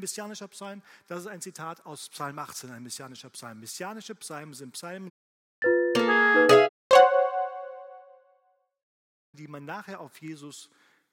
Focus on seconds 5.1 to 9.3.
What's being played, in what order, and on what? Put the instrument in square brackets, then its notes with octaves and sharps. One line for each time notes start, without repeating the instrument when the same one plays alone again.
[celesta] F4 B4 A6
[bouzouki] A#3 A4
[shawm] G#4
[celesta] D#4 B4
[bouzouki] G#4 E5 F5
[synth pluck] C5 C#5 F#5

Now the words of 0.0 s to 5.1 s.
messianischer Psalm. Das ist ein Zitat aus Psalm 18, ein messianischer Psalm. Messianische Psalmen sind Psalmen,